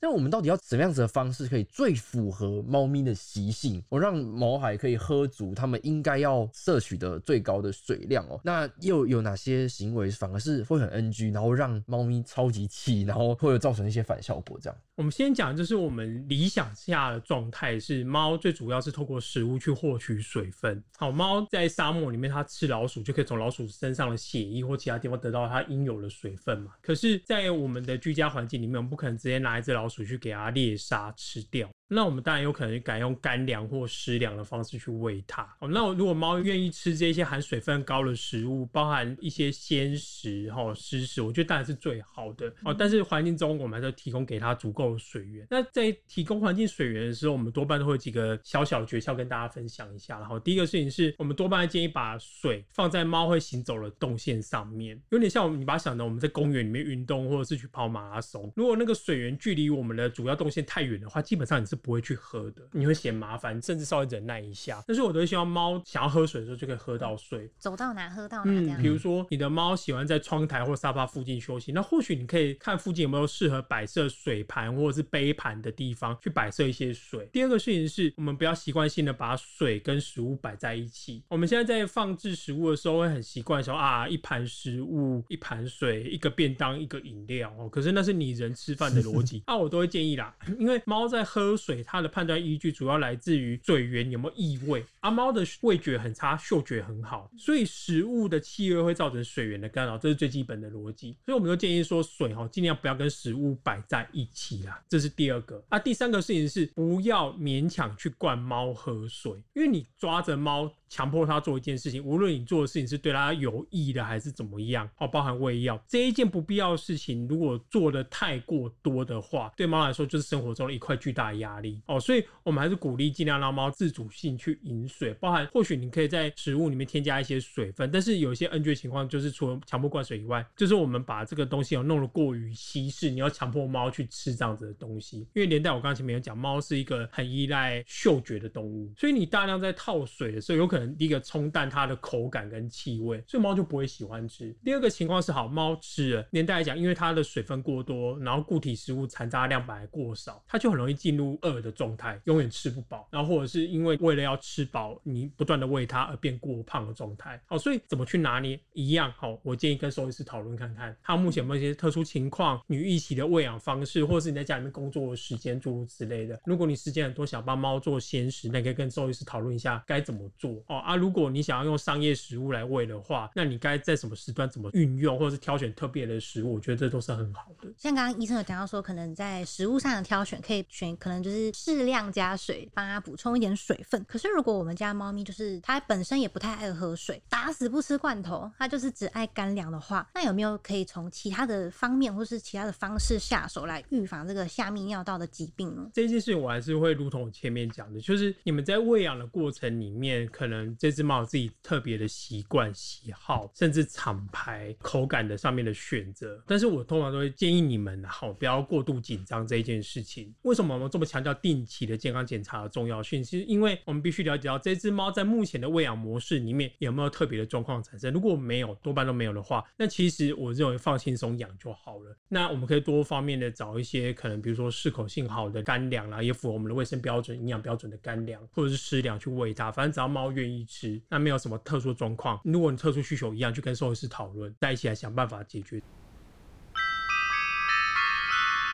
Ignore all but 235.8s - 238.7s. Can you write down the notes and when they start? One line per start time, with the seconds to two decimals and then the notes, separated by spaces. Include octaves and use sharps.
236.75 E6 G6 B6
237.09 D6 D#6 D#7
237.30 D6 G#6 C#7
237.68 E6 A6 A#6 D#7
237.96 C#6 F6 A6 B6 C7 D#7
238.29 D#6 E6 F#6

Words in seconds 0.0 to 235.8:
那我们到底要怎么样子的方式可以最符合猫咪的习性，我让毛孩可以喝足它们应该要摄取的最高的水量哦？那又有哪些行为反而是会很 NG，然后让猫咪超级气，然后会有造成一些反效果这样？我们先讲，就是我们理想下的状态是猫最主要是透过食物去获取水分。好，猫在沙漠里面它吃老鼠就可以从老鼠身上的血液或其他地方得到它应有的水分嘛。可是，在我们的居家环境里面，我们不可能直接拿一只老鼠去给它猎杀吃掉。那我们当然有可能改用干粮或湿粮的方式去喂它。哦，那如果猫愿意吃这些含水分高的食物，包含一些鲜食、哈湿食，我觉得当然是最好的。哦，但是环境中我们还是要提供给它足够的水源。那在提供环境水源的时候，我们多半都会有几个小小诀窍跟大家分享一下。然后第一个事情是我们多半建议把水放在猫会行走的动线上面，有点像我们你把它想的我们在公园里面运动或者是去跑马拉松。如果那个水源距离我们的主要动线太远的话，基本上你是不会去喝的，你会嫌麻烦，甚至稍微忍耐一下。但是我都希望猫想要喝水的时候就可以喝到水。走到哪喝到哪嗯。比如说你的猫喜欢在窗台或沙发附近休息，那或许你可以看附近有没有适合摆设水盘或者是杯盘的地方去摆设一些水。第二个事情是我们不要习惯性的把水跟食物摆在一起。我们现在在放置食物的时候会很习惯说啊，一盘食物，一盘水，一个便当，一个饮料哦。可是那是你人吃饭的逻辑。啊我都会建议啦，因为猫在喝水，水它的判断依据主要来自于水源有没有异味。啊，猫的味觉很差，嗅觉很好，所以食物的气味会造成水源的干扰，这是最基本的逻辑。所以我们都建议说，水哈尽量不要跟食物摆在一起啦，这是第二个。啊，第三个事情是不要勉强去灌猫喝水，因为你抓着猫。强迫他做一件事情，无论你做的事情是对他有益的还是怎么样，哦，包含喂药这一件不必要的事情，如果做的太过多的话，对猫来说就是生活中的一块巨大压力哦。所以我们还是鼓励尽量让猫自主性去饮水，包含或许你可以在食物里面添加一些水分，但是有一些 NG 情况就是除了强迫灌水以外，就是我们把这个东西哦弄得过于稀释，你要强迫猫去吃这样子的东西，因为连带我刚刚前面有讲，猫是一个很依赖嗅觉的动物，所以你大量在套水的时候，有可能。第一个冲淡它的口感跟气味，所以猫就不会喜欢吃。第二个情况是，好猫吃了，年代来讲，因为它的水分过多，然后固体食物残渣量本来过少，它就很容易进入饿的状态，永远吃不饱。然后或者是因为为了要吃饱，你不断的喂它而变过胖的状态。好，所以怎么去拿捏一样好，我建议跟兽医师讨论看看，他目前有没有一些特殊情况，你预期的喂养方式，或者是你在家里面工作的时间诸如此类的。如果你时间很多，想帮猫做鲜食，那可以跟兽医师讨论一下该怎么做哦。啊，如果你想要用商业食物来喂的话，那你该在什么时段怎么运用，或者是挑选特别的食物，我觉得这都是很好的。像刚刚医生有讲到说，可能在食物上的挑选，可以选可能就是适量加水，帮它补充一点水分。可是如果我们家猫咪就是它本身也不太爱喝水，打死不吃罐头，它就是只爱干粮的话，那有没有可以从其他的方面或是其他的方式下手来预防这个下泌尿道的疾病呢？这件事情我还是会如同我前面讲的，就是你们在喂养的过程里面，可能这只猫自己特别的习惯、喜好，甚至厂牌、口感的上面的选择。但是我通常都会建议你们，好不要过度紧张这一件事情。为什么我们这么强调定期的健康检查的重要性？其实因为我们必须了解到这只猫在目前的喂养模式里面有没有特别的状况产生。如果没有，多半都没有的话，那其实我认为放轻松养就好了。那我们可以多方面的找一些可能，比如说适口性好的干粮啦，也符合我们的卫生标准、营养标准的干粮，或者是湿粮去喂它。反正只要猫愿意吃，那没有什么特殊状况。如果你特殊需求一样，去跟兽医师讨论，在一起来想办法解决。